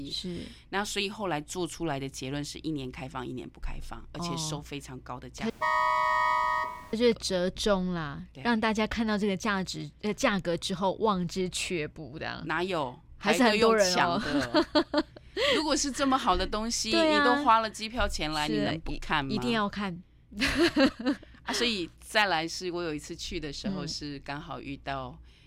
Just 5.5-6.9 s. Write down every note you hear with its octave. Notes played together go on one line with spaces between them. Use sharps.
D#5 A#5 B5 C#6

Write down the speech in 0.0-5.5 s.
嗯、是，那所以后来做出来的结论是一年开放，一年不开放，而且收非常高的价格。